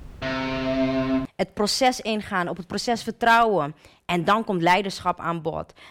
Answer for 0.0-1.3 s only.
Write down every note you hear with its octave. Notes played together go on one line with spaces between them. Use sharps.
C3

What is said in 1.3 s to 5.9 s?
Het proces ingaan, op het proces vertrouwen. En dan komt leiderschap aan bod.